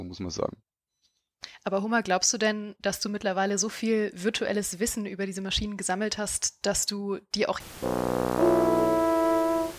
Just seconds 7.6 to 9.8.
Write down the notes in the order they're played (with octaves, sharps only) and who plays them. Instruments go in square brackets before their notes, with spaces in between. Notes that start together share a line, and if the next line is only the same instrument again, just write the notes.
[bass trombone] B1 [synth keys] B4 C5
[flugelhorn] E4 [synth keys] F4 A4 C#5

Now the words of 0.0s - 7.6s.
muss man sagen. Aber Hummer, glaubst du denn, dass du mittlerweile so viel virtuelles Wissen über diese Maschinen gesammelt hast, dass du die auch